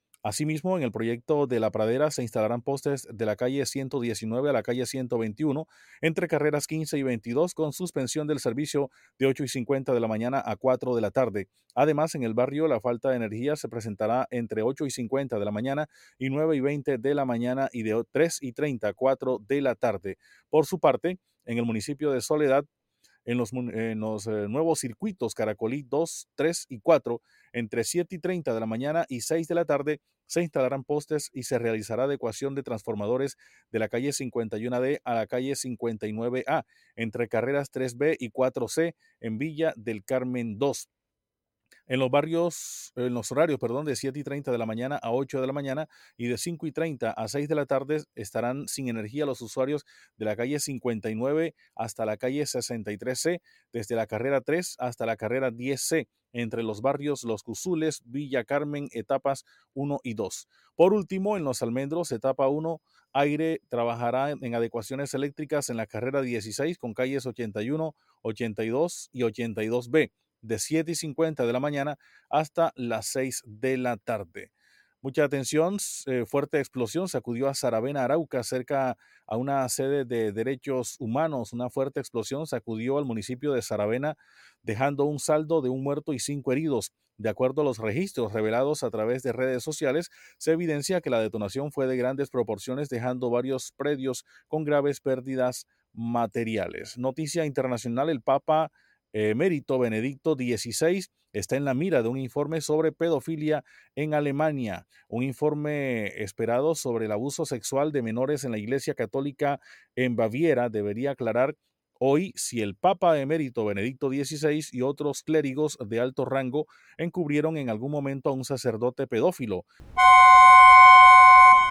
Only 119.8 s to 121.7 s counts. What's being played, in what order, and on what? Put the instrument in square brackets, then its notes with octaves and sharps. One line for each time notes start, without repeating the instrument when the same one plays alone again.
[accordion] F#5 C6